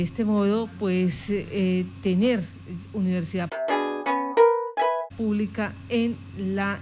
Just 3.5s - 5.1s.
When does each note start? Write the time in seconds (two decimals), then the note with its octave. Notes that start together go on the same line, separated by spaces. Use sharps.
3.52 C3
3.68 B2 D4 G#4
4.06 B3 C#4
4.37 A#4 B4
4.77 B4 E5 G#5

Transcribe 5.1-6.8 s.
pública en la